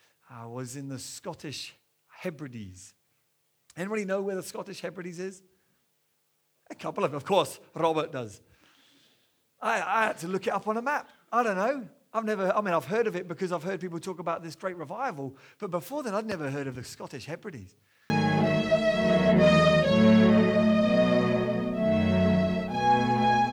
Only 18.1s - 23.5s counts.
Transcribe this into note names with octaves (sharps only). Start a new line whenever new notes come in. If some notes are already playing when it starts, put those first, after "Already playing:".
Already playing: G#2 D#3 F#3 A3 G#5
E5
E2 D#3 F#3 A3
D#5
A2 F#3 A3 C#5
D#5
B2 F#3 A3
F#2 D#3 F#3 A3 E5
B2 A3 G#5
G#5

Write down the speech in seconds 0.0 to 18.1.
uh, was in the Scottish Hebrides. Anybody know where the Scottish Hebrides is? A couple of, of course, Robert does. I, I had to look it up on a map. I don't know. I've never, I mean, I've heard of it because I've heard people talk about this great revival, but before then, I'd never heard of the Scottish Hebrides.